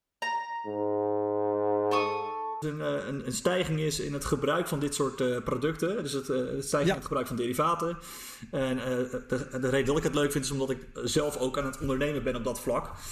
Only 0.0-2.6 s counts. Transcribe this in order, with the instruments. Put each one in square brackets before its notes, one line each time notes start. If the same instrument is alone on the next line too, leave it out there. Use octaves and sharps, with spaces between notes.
[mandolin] A#5
[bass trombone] G#2
[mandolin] A4 C#6 D#6